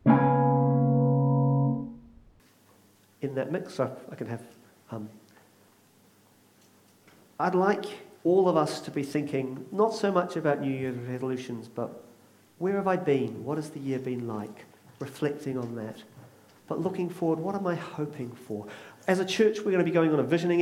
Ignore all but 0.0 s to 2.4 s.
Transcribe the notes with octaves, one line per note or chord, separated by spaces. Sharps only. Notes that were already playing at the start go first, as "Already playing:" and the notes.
C#3 A#3 B3 G#5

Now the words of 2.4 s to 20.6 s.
in that mix. So I can have. Um, I'd like all of us to be thinking not so much about New Year's resolutions, but where have I been? What has the year been like? Reflecting on that. But looking forward, what am I hoping for? As a church, we're going to be going on a visioning